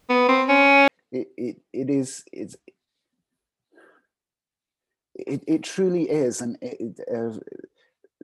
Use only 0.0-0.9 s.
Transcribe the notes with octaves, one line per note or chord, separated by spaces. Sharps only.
B3
C4
C#4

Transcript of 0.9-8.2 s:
it it, it is it's it, it truly is and it, uh,